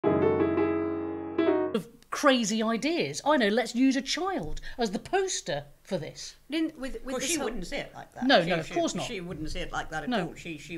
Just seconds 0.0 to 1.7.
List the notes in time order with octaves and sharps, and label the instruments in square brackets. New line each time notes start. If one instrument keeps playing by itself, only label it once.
[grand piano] F#1 F#2 D#3 G#3 E4 G#4
F#4 A4
E4 G#4
E4 G#4
E4
D#4 F#4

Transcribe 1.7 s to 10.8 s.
of crazy ideas. I know. Let's use a child as the poster for this. In, with, with Well, this she whole- wouldn't see it like that. No, She- no, of she- course not. She wouldn't see it like that at No. all. She she